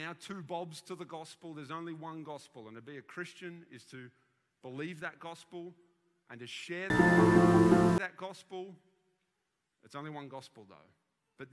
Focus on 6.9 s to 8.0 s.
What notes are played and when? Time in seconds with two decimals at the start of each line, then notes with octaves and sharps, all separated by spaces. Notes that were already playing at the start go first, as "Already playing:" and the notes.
Already playing: B1 A6
6.99 F3
7.18 A2
7.36 F3
7.54 A2
7.71 F3